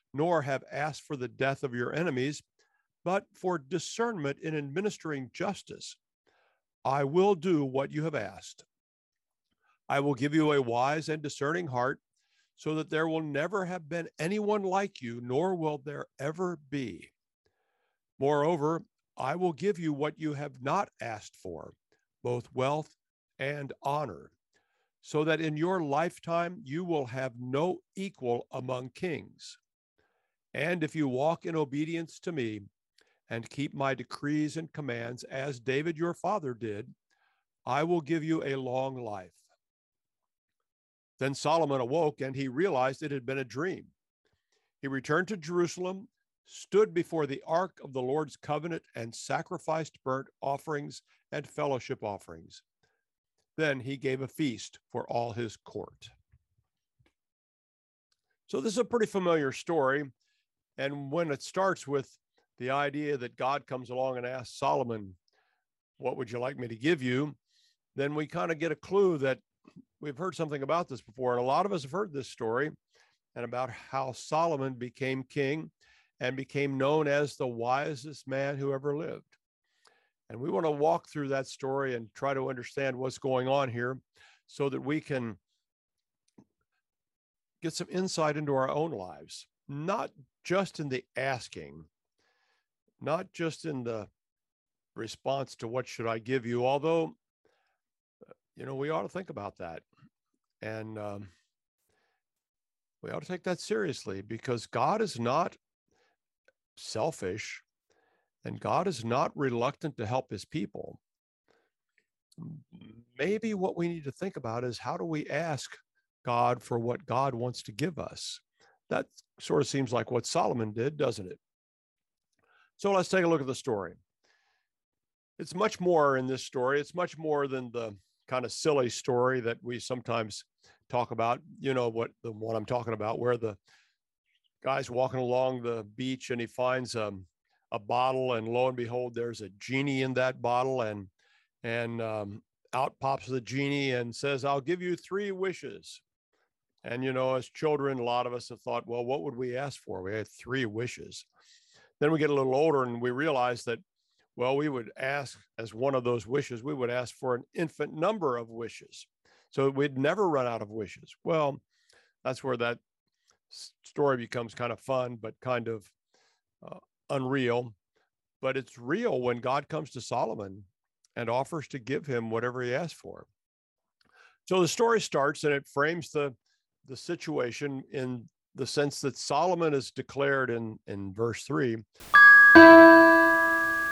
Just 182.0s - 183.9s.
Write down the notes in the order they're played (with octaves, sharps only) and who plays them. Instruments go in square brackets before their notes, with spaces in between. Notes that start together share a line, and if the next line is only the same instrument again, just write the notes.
[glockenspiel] D6 G#6
[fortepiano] E4 [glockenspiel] G6